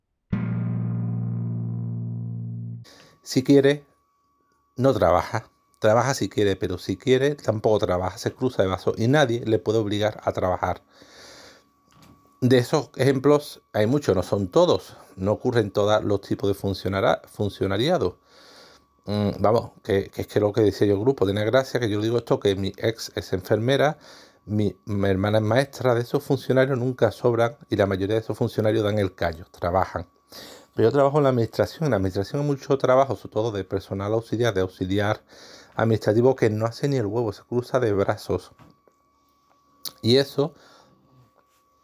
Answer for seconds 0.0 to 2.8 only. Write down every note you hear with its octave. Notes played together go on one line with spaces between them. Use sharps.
A#2 F3 G3 G#3